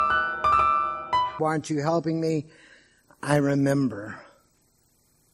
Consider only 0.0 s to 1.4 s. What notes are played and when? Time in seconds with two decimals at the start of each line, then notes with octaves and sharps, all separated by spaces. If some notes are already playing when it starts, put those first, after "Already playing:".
Already playing: D6 E6
0.10 F#6
0.44 D6
0.52 E6
0.59 D6
1.13 B5